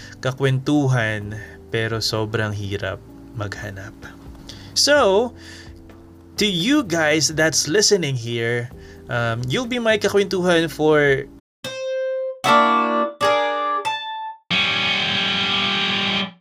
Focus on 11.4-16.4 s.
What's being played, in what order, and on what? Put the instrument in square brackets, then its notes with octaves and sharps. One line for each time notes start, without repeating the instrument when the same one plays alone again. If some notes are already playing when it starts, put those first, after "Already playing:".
[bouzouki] C5
A#3 D4 E4 F#4
D4 G#4 A#4
A5
[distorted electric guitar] G3 C#4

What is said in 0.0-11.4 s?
kakwentuhan pero sobrang hirap maghanap. So, to you guys that's listening here, um, you'll be my kakwentuhan for